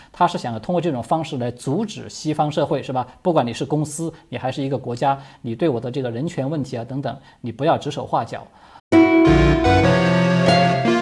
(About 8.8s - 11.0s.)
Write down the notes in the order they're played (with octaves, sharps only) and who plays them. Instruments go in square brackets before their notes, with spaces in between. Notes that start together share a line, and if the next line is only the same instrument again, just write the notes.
[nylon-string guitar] E4 F#4
[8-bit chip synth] A#1 D3 F4
F#2 B4 F#5
C3 F3 C#5
[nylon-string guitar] E5 F5
[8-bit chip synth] A#3 F4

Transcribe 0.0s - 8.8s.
它是想要通过这种方式来阻止西方社会，是吧？不管你是公司，你还是一个国家，你对我的这个人权问题啊等等，你不要指手画脚。